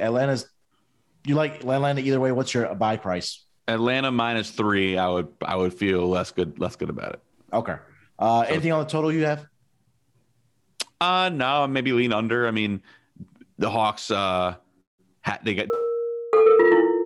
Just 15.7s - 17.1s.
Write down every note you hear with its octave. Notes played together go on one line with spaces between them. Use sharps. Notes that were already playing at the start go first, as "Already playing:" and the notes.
Already playing: A#4
A4
A#4
F4
E4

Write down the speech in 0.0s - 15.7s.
Atlanta's you like Atlanta either way. What's your buy price Atlanta minus three, I would I would feel less good less good about it. Okay. Uh, so, anything on the total you have? Uh no, maybe lean under. I mean, the Hawks uh ha- they get